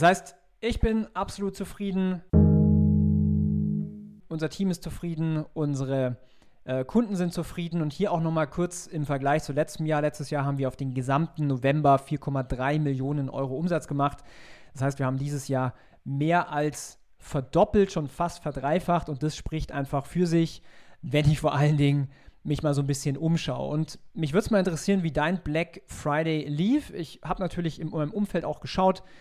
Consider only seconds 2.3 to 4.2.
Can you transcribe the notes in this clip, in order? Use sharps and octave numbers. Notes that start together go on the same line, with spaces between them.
F2 D#3 G#3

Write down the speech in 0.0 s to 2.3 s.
heißt, ich bin absolut zufrieden,